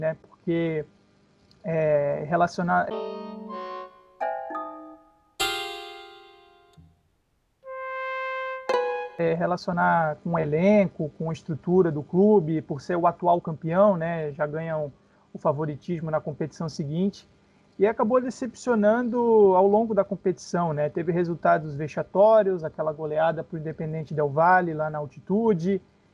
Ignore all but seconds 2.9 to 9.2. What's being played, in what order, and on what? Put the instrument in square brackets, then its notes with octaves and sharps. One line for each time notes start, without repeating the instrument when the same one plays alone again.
[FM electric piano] G3 A3 [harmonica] D#5 A#5
[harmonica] F#4 C#5 C6
[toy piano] C5 D5 E5 G5 G#5 A#5
D#4 D#6
[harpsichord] F4 G4 G#4 F5
[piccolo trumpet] C5
[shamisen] B4 C5 [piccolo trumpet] G#5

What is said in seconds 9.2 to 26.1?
é, relacionar com o elenco, com a estrutura do clube, por ser o atual campeão, né, já ganham o favoritismo na competição seguinte, e acabou decepcionando ao longo da competição, né, teve resultados vexatórios, aquela goleada para o Independente Del Valle lá na altitude,